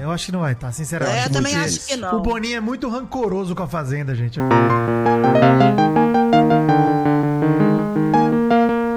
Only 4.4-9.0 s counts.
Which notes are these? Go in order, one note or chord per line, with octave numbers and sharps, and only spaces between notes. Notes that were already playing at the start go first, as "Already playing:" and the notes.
Already playing: C3
A#2 A#5
A#2 C6
A#2
A#3 G#5
C3 G5
D#5
C3 F5
G#3 F5
D#3 G5
A#3 G#5
A#3 G5
D#3 F5
D#3 F5
D3 G5
D3
D3
D3
D#3
G#3
G#3
D#3
A#3 G#5
A#3
A#3 F5
A#3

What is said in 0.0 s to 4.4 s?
Eu acho que não vai estar, sinceramente. É, eu também acho que não. O Boninho é muito rancoroso com a Fazenda, gente.